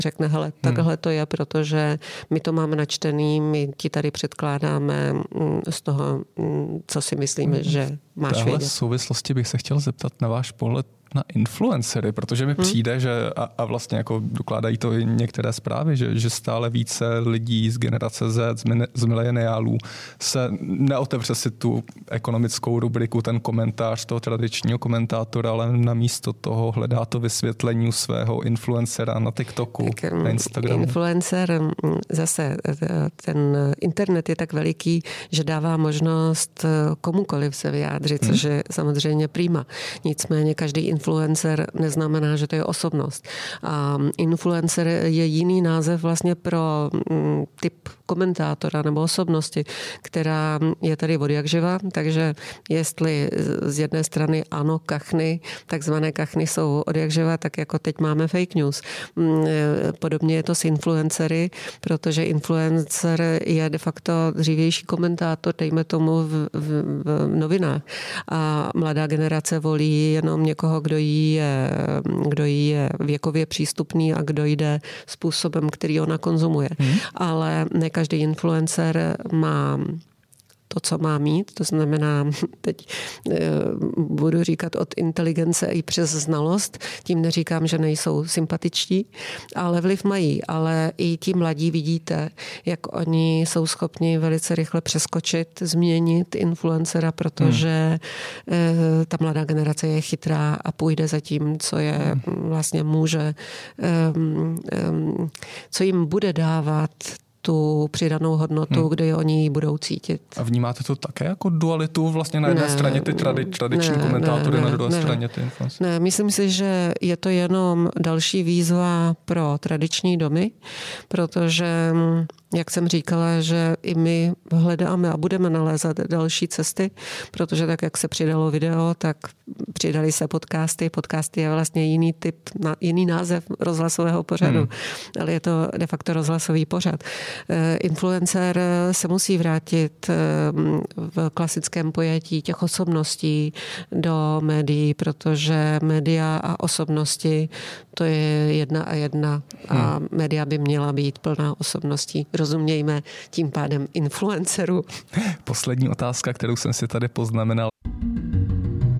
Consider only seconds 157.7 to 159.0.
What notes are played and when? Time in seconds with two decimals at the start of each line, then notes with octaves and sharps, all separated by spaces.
157.85 B3
158.01 A#3
158.16 E3
158.33 F#2
158.49 F#2
158.64 A#2
158.81 B2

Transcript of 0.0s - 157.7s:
a řekne, hele, hmm. takhle to je, protože my to máme načtený, my ti tady předkládáme mm, z toho, mm, co si myslíme, hmm. že máš vědět. V souvislosti bych se chtěl zeptat na váš pohled na influencery, protože mi hmm. přijde, že a, a vlastně jako dokládají to i některé zprávy, že, že stále více lidí z generace Z, z, z mileniálů se neotevře si tu ekonomickou rubriku, ten komentář toho tradičního komentátora, ale namísto toho hledá to vysvětlení svého influencera na TikToku, tak, na Instagramu. Influencer, zase ten internet je tak veliký, že dává možnost komukoliv se vyjádřit, hmm. což je samozřejmě prima. Nicméně každý influencer neznamená, že to je osobnost. A influencer je jiný název vlastně pro mm, typ komentátora nebo osobnosti, která je tady od jak živa, takže jestli z jedné strany ano, kachny, takzvané kachny jsou od jak živa, tak jako teď máme fake news. Mm, podobně je to s influencery, protože influencer je de facto dřívější komentátor, dejme tomu v, v, v novinách. A mladá generace volí jenom někoho, kdo jí je, kdo jí je věkově přístupný a kdo jde způsobem, který ona konzumuje. Hmm. Ale ne každý influencer má to, co má mít. To znamená, teď eh, budu říkat od inteligence i přes znalost. Tím neříkám, že nejsou sympatičtí, ale vliv mají. Ale i ti mladí vidíte, jak oni jsou schopni velice rychle přeskočit, změnit influencera, protože hmm. ta mladá generace je chytrá a půjde za tím, co je hmm. vlastně může, co jim bude dávat tu přidanou hodnotu, hmm. kdy oni ji budou cítit. A vnímáte to také jako dualitu? Vlastně na jedné ne, straně ty tradi, tradiční ne, komentátory, ne, na druhé ne, straně ty influencery? Ne, myslím si, že je to jenom další výzva pro tradiční domy, protože jak jsem říkala, že i my hledáme a budeme nalézat další cesty, protože tak, jak se přidalo video, tak přidali se podcasty. Podcasty je vlastně jiný typ, jiný název rozhlasového pořadu, hmm. ale je to de facto rozhlasový pořad. Eh, influencer se musí vrátit eh, v klasickém pojetí těch osobností do médií, protože média a osobnosti to je jedna a jedna a hmm. média by měla být plná osobností rozumějme tím pádem influencerů. Poslední otázka, kterou jsem si tady poznamenal